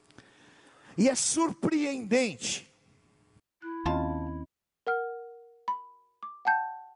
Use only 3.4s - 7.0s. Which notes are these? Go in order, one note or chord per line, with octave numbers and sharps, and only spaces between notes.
E4 F#6
D#2 C#3 C4 C#4 F4 D#5 A5
A#4 F#5 F6
B5
D6
F#5 G5 A5 G6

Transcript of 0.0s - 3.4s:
E é surpreendente